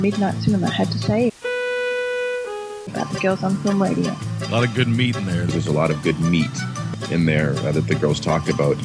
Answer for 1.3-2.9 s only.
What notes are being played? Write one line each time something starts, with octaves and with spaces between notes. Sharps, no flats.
B4
G#4